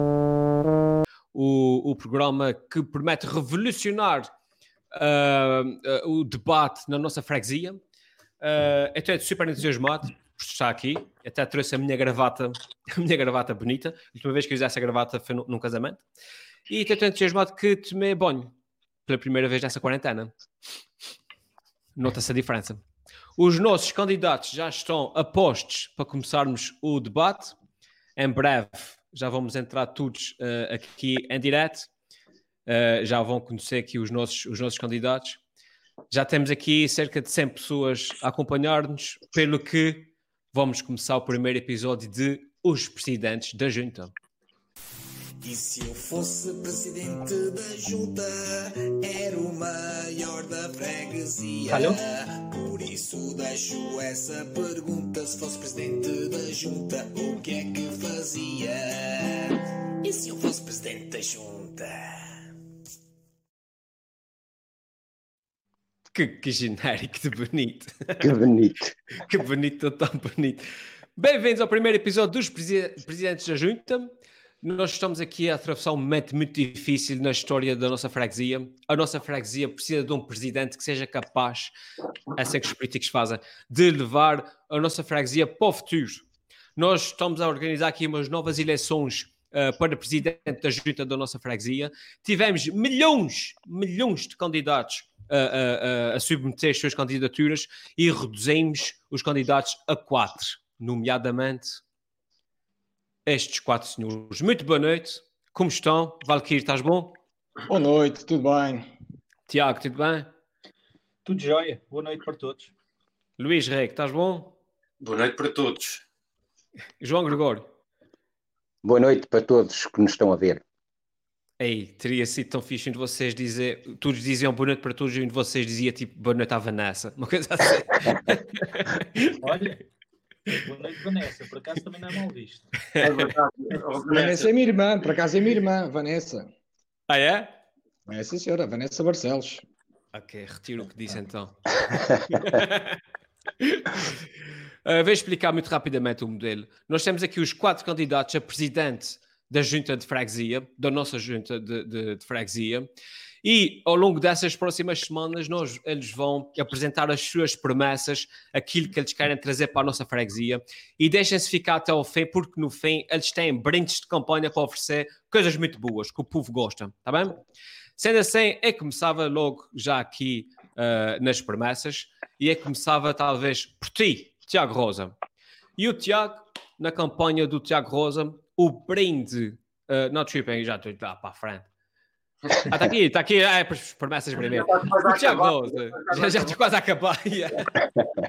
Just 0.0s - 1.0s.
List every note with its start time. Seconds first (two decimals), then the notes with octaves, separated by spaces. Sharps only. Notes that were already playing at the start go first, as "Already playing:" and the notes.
Already playing: D3
0.64 D#3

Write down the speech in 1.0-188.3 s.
o, o programa que promete revolucionar uh, uh, o debate na nossa freguesia. Uh, estou super entusiasmado por estar aqui. Até trouxe a minha gravata, a minha gravata bonita. A última vez que usei essa gravata foi num, casamento. E estou tão entusiasmado que tomei banho pela primeira vez nessa quarentena. Nota-se a diferença. Os nossos candidatos já estão apostos para começarmos o debate. Em breve já vamos entrar todos uh, aqui em direto. Uh, já vão conhecer aqui os nossos, os nossos candidatos. Já temos aqui cerca de 100 pessoas a acompanhar-nos, pelo que vamos começar o primeiro episódio de Os Presidentes da Junta. E se eu fosse presidente da junta, era o maior da freguesia. Alô? Por isso deixo essa pergunta: se fosse presidente da junta, o que é que fazia? E se eu fosse presidente da junta? Que, que genérico de bonito. Que bonito. que bonito, tão bonito. Bem-vindos ao primeiro episódio dos Presidentes da Junta. Nós estamos aqui a atravessar um momento muito difícil na história da nossa freguesia. A nossa freguesia precisa de um presidente que seja capaz, é assim que os políticos fazem, de levar a nossa freguesia para o futuro. Nós estamos a organizar aqui umas novas eleições uh, para presidente da junta da nossa freguesia. Tivemos milhões, milhões de candidatos a, a, a, submeter as suas candidaturas e reduzimos os candidatos a quatro, nomeadamente estes quatro senhores. Muito boa noite, como estão? Valkyrie, estás bom? Boa noite, tudo bem? Tiago, tudo bem? Tudo jóia, boa noite para todos. Luís Rei, estás bom? Boa noite para todos. João Gregório. Boa noite para todos que nos estão a ver. Ei, teria sido tão fixe de vocês dizer, todos diziam boa noite para todos e um de vocês dizia tipo boa noite à Vanessa, uma coisa assim. Olha, boa noite Vanessa, por acaso também não é mal visto. É verdade. Vanessa é minha irmã, por acaso é minha irmã, Vanessa. Ah é? É sim senhora, Vanessa Barcelos. Ok, retiro o que disse então. uh, vou explicar muito rapidamente o modelo. Nós temos aqui os quatro candidatos a presidente da junta de freguesia, da nossa junta de, de, de, freguesia, e ao longo dessas próximas semanas nós, eles vão apresentar as suas promessas, aquilo que eles querem trazer para a nossa freguesia, e deixem-se ficar até ao fim, porque no fim eles têm brindes de campanha para oferecer coisas muito boas, que o povo gosta, tá bem? Sendo assim, eu começava logo já aqui uh, nas promessas, e eu começava talvez por ti, Tiago Rosa. E o Tiago, na campanha do Tiago Rosa, o brinde. Uh, não, desculpem, já estou lá para a frente. Ah, está aqui, está aqui. Ah, é promessas primeiro. Tiago Rosa, já, já estou quase a acabar.